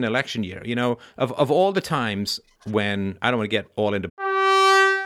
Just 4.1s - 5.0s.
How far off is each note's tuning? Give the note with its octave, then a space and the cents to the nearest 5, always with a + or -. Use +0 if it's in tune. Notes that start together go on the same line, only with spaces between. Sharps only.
G4 -25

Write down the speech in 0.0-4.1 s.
an election year. You know, of of all the times when I don't want to get all into